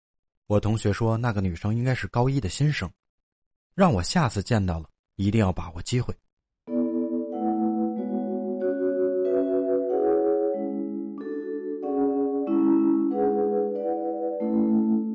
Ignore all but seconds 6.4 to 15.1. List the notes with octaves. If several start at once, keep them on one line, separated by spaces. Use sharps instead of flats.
B3 E4 A4 D5
A3 E4 B4 F#5
G#3 B3 F#4 C#5 F#5
C#4 F#4 C#5
C#4 F#4 B4 E5
E4 G#4 C#5 F#5
G#3 C#4 E4
D4 F#4 A4
C#4 G#4 D5 F#5
G#3 C#4 E4
G#3 D4 G#4 B4 F#5
E4 B4 D5 F#5
A3 C#4 E4 A4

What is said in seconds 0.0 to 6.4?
我同学说那个女生应该是高一的新生，让我下次见到了一定要把握机会，